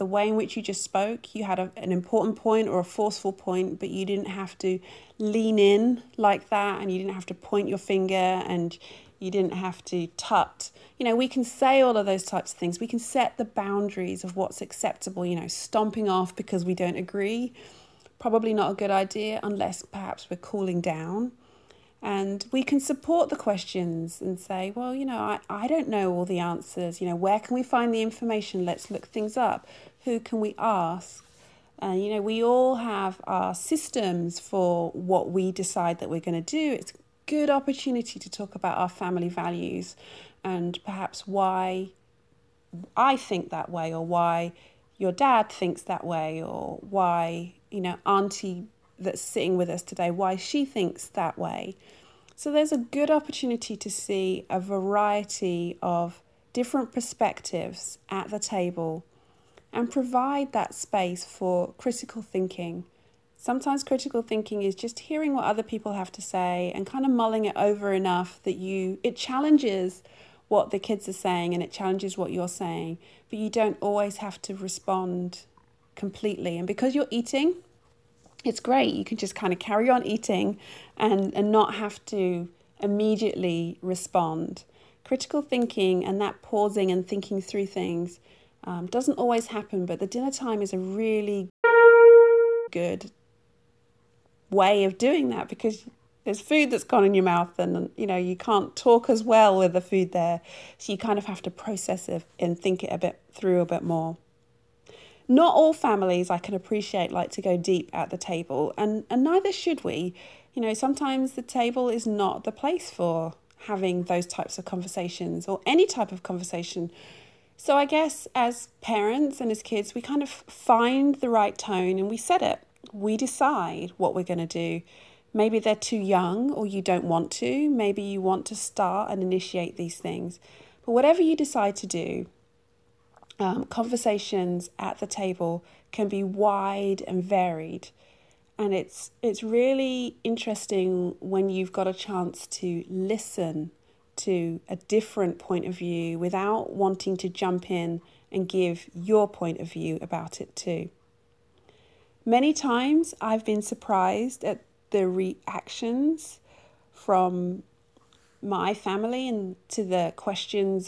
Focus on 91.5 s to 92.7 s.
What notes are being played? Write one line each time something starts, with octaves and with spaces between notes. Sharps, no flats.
A#4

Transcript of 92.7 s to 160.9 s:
good way of doing that because there's food that's gone in your mouth and you know you can't talk as well with the food there so you kind of have to process it and think it a bit through a bit more Not all families I can appreciate like to go deep at the table, and, and neither should we. You know, sometimes the table is not the place for having those types of conversations or any type of conversation. So I guess as parents and as kids, we kind of find the right tone and we set it. We decide what we're going to do. Maybe they're too young or you don't want to. Maybe you want to start and initiate these things. But whatever you decide to do, um, conversations at the table can be wide and varied and it's it's really interesting when you've got a chance to listen to a different point of view without wanting to jump in and give your point of view about it too. Many times I've been surprised at the reactions from my family and to the questions